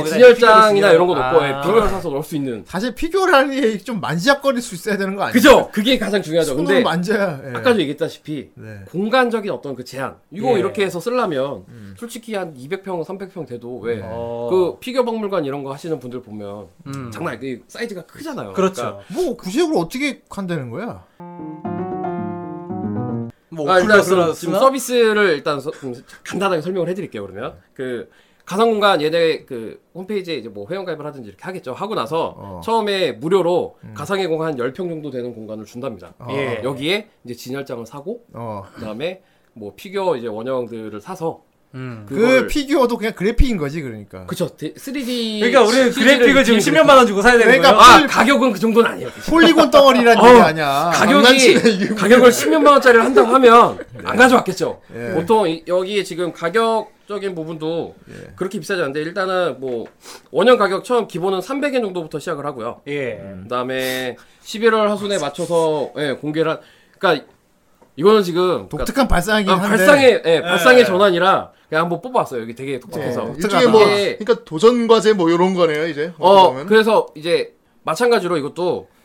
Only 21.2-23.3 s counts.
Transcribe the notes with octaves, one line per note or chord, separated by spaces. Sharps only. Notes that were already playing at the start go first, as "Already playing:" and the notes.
Already playing: F3
D#3
G#2 F3 F4
F#3 F#4
D#3 F#3 F#4
F3 F4
G#2
D#3
G#2 F#3
G#2 G#3
B2 D#3 B3
A#2 A#3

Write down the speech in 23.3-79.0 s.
뭐 아, 일단 지금 서비스를 일단 서- 좀 간단하게 설명을 해드릴게요. 그러면 그 가상공간 얘네 그 홈페이지에 이제 뭐 회원가입을 하든지 이렇게 하겠죠. 하고 나서 어. 처음에 무료로 가상의 공간 한 10평 정도 되는 공간을 준답니다. 예. 여기에 이제 진열장을 사고 어. 그다음에 뭐 피규어 이제 원형들을 사서 음. 그 피규어도 그냥 그래픽인 거지 그러니까. 그쵸 3D 그러니까 우리 그래픽을 지금 10몇만 원 주고 사야 되는 그러니까 거예요. 아 가격은 그 정도는 아니에요. 폴리곤 덩어리라는 어, 얘기 아니야. 가격이 가격을 10몇만 원짜리를 한다고 하면 안 가져왔겠죠. 예. 보통 이- 여기 지금 가격 적인 부분도 그렇게 비싸지 않은데 일단은 뭐 원형 가격 처음 기본은 300엔 정도부터 시작을 하고요. 예. 그다음에 11월 하순에 맞춰서 예, 공개를 한 그러니까 이거는 지금 그러니까 독특한 발상이긴 아, 한데. 발상의 예, 발상의 전환이라 그냥 한번 뽑아봤어요. 여기 되게 독특해서. 어, 일종의 뭐 이게- 그러니까 도전 과제 뭐 이런 거네요 이제. 어, 어떻게 보면. 그래서 이제 마찬가지로 이것도